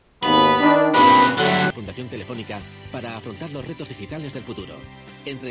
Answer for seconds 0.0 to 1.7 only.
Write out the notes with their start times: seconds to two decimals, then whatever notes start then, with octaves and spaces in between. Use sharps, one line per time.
0.23 G#1 D#2 B3 B4
0.60 D#3 D4
0.94 G2 A#2 C#3 C4 B4
1.38 A2 D3 F#3 G3 F#5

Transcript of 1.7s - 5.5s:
Fundación Telefónica para afrontar los retos digitales del futuro. Entra